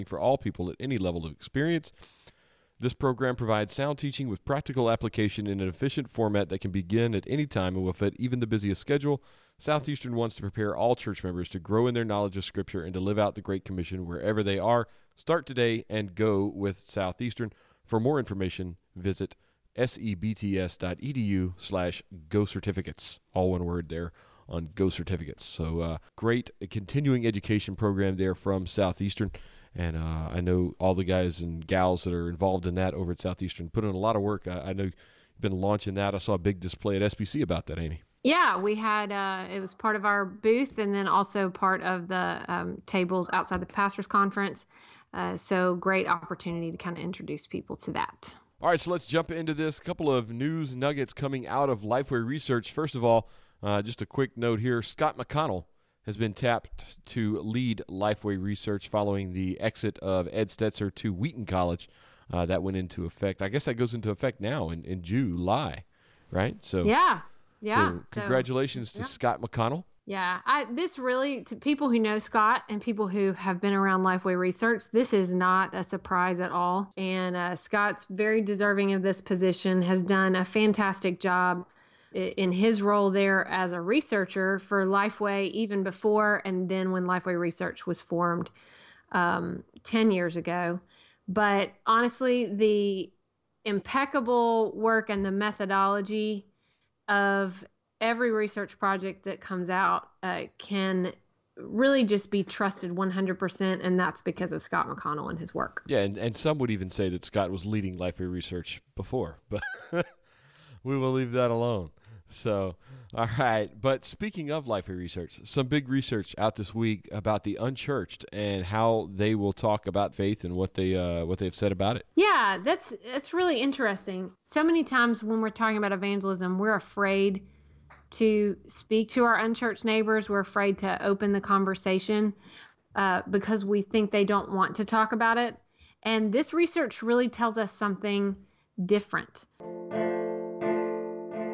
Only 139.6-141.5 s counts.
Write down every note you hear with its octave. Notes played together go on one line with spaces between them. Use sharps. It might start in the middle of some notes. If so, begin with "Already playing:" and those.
Already playing: F3 A3 D4
F3 A3 D4
F3 A3 D4
F3 A3 D4